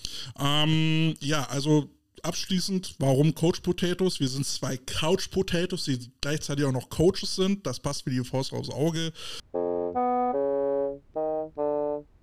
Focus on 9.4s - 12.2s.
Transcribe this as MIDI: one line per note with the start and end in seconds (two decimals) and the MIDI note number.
9.54 9.88 41
9.95 10.28 59
10.33 10.90 49
11.15 11.42 51
11.58 11.95 50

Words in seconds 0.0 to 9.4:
Ähm, ja, also abschließend, warum Coach Potatoes? Wir sind zwei Couch Potatoes, die gleichzeitig auch noch Coaches sind. Das passt wie die Faust aufs Auge.